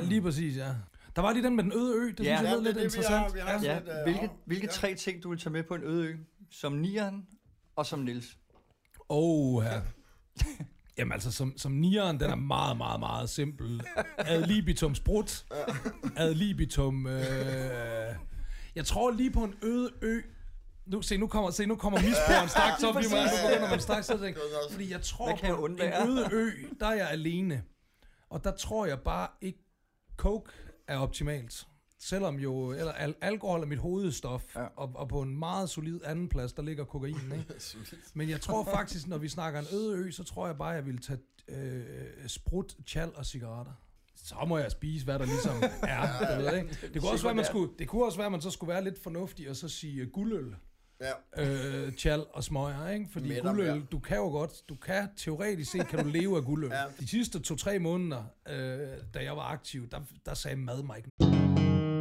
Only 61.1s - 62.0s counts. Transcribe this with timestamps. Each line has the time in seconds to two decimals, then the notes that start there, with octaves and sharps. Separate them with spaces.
61.20 F#2 C#3 E3
61.32 D#3
61.56 D#3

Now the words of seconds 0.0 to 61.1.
Lige præcis, ja. Der var lige den med den øde ø. Det synes Ja. jeg Ja, det lidt det, vi interessant. har- vi har Ja. lidt, øh, hvilke, hvilke ja. tre ting, du vil tage med på en øde ø, som Nieren og som Nils? Oh, ja. Jamen altså, som, som nieren, den er meget, meget, meget simpel. Ad libitum sprut. Ad libitum... Øh, jeg tror lige på en øde ø. Nu, se, nu kommer, se, nu kommer misbrugeren straks op i mig. Nu begynder man straks at tænke. Fordi jeg tror jeg på en øde ø, der er jeg alene. Og der tror jeg bare ikke, coke er optimalt. Selvom jo, eller al- alkohol er mit hovedstof, Ja. ja. og, og på en meget solid anden plads, der ligger kokain, ikke? Men jeg tror faktisk, når vi snakker en øde ø, så tror jeg bare, jeg vil tage øh, sprut, chal og cigaretter. Så må jeg spise, hvad der ligesom er. Det, ved ikke? det, kunne også være, man skulle, det kunne også være, at man så skulle være lidt fornuftig og så sige uh, guldøl, Ja. øh, chal og smøger. Ikke? Fordi Mætter guldøl, mere. du kan jo godt, du kan teoretisk set, kan du leve af guldøl. Ja. De sidste to-tre måneder, øh, da jeg var aktiv, der, der sagde mad mig ikke